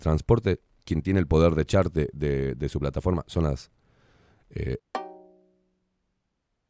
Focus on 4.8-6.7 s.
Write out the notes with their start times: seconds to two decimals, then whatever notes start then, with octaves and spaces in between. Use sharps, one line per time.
4.95 F#3 D#4 G4